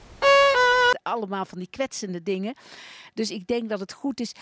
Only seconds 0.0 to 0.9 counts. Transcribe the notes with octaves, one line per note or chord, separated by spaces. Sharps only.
C#5
B4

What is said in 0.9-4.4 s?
Allemaal van die kwetsende dingen. Dus ik denk dat het goed is.